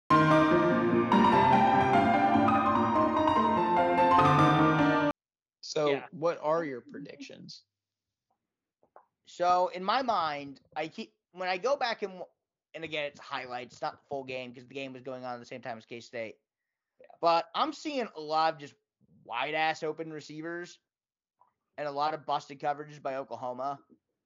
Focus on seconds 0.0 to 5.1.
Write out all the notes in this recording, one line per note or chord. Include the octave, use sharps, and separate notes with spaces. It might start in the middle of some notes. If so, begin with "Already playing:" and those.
D#3 C6
D#4 D6
F3
A#2
A#2
G3 A#5
A#5
C3 A5
G3 G5
G5
C3
G5
A2 F5
D4 G5
A2 G5
D#6
D4 D6
C6
A#2 A#5
D#4 C6
D#4 A#5
A#5
A3 C6
F3 A5
C4 F5
C4 A5
C6
D3 D#6
D6
D#3 D6
D#3
D4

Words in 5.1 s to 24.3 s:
So, Yeah. what are your predictions? So in my mind, I keep when I go back and and again it's highlights, not the full game because the game was going on at the same time as K State. But I'm seeing a lot of just wide ass open receivers and a lot of busted coverages by Oklahoma.